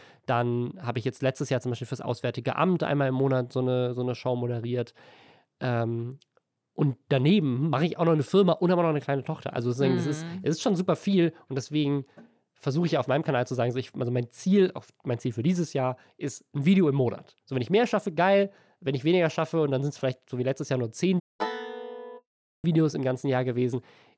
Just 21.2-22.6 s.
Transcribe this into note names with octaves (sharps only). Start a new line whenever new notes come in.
A#3 B3 A4 B4